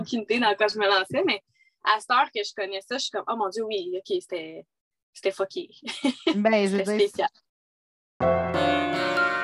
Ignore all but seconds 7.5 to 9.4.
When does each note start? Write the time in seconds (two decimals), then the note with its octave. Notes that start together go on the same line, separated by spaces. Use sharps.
8.20 F2 F#4 C5 E5
8.54 D#3 D4 F4 C#5 F5
8.93 A#2 F#3 E5
9.17 F6